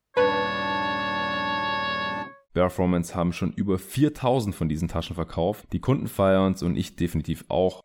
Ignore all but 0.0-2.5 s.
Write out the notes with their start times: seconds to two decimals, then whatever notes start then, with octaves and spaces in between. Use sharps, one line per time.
0.17 D#1 G2 D4 B4 C#5 A5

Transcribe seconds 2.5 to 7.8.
Performance haben schon über 4000 von diesen Taschen verkauft. Die Kunden feiern's und ich definitiv auch.